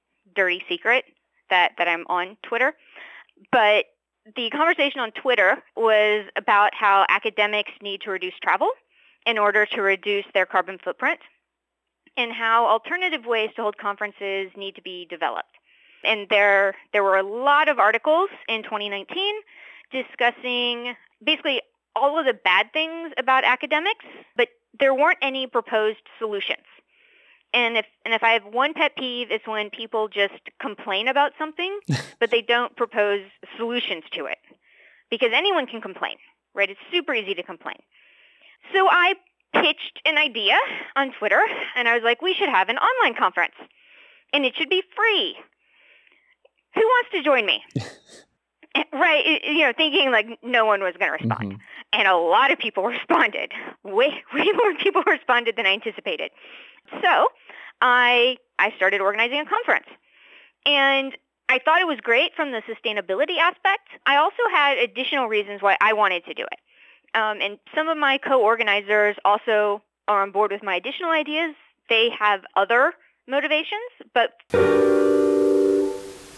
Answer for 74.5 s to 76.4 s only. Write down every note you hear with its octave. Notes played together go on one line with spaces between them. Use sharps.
D4 F#4 G4 A#4 B4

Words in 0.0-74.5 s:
dirty secret that that I'm on Twitter. But the conversation on Twitter was about how academics need to reduce travel in order to reduce their carbon footprint and how alternative ways to hold conferences need to be developed. And there there were a lot of articles in 2019 discussing basically all of the bad things about academics, but there weren't any proposed solutions. And if and if I have one pet peeve, it's when people just complain about something, but they don't propose solutions to it. Because anyone can complain, right? It's super easy to complain. So I pitched an idea on Twitter, and I was like, we should have an online conference, and it should be free. Who wants to join me? right, you know, thinking like no one was going to respond. Mhm. And a lot of people responded. Way, way more people responded than I anticipated. So I, I started organizing a conference. And I thought it was great from the sustainability aspect. I also had additional reasons why I wanted to do it. Um, and some of my co-organizers also are on board with my additional ideas. They have other motivations, but